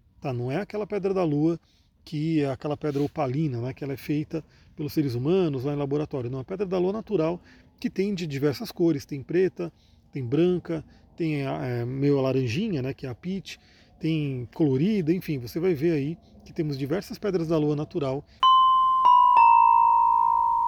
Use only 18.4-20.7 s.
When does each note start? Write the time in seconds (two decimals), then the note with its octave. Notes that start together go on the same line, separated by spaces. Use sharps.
18.43 C6
19.05 B5
19.37 A#5